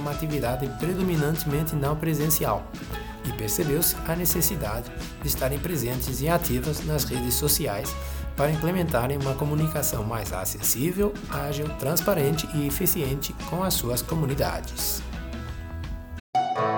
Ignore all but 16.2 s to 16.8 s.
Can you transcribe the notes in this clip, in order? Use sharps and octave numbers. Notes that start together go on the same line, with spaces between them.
F#5
A2 E3 A3